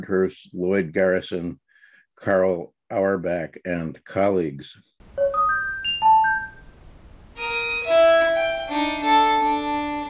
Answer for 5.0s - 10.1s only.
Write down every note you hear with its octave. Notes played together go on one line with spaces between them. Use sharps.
C#5
D#6
G6
F7
A5
G6
A#4 D#6
E4 E5
G5
D4 D#4
D4 A4
D4